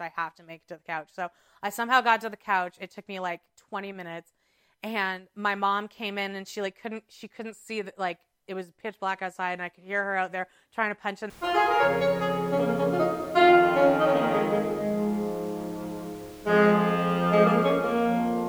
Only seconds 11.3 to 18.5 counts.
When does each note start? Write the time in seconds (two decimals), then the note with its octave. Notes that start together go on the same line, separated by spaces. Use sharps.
11.43 F4
11.55 G#4
11.67 A#4
11.80 F2 C#3 F3 C#5
12.00 C#5
12.19 G#4
12.51 C#4
12.58 A#3
12.77 C#4
12.91 F4
12.97 D#4
13.36 F2 D#3 F4
13.74 C#4
13.99 D#4
14.06 C#4
14.14 A#3
14.33 G#3
14.52 G#3
14.72 G#3
14.92 G#2 F3
16.46 F2 F3 G#3
17.30 G#3
17.44 A#3
17.63 C#4
17.83 A#3
18.02 F2 F3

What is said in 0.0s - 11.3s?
I have to make it to the couch. So I somehow got to the couch. It took me like 20 minutes and my mom came in and she like couldn't she couldn't see that like it was pitch black outside and I could hear her out there trying to punch in